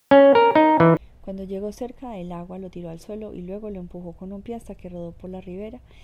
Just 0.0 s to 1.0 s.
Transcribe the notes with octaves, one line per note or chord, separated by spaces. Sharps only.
C#4
A#4
D#4
E3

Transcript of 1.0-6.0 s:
Cuando llegó cerca del agua lo tiró al suelo y luego lo empujó con un pie hasta que rodó por la ribera